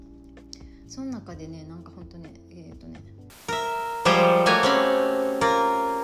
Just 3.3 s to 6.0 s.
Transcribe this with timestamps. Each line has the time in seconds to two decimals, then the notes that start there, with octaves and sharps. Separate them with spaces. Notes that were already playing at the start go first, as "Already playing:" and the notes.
3.48 A#4 E5
4.05 F3 G3 G#3 G4 C5 C#5
4.46 A3 A#3 F#4 G4 C#5 G#5
4.63 C4 C#4 B5
5.41 A#3 F4 A#4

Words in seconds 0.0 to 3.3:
その中でねなんか本当ねえっ、ー、とね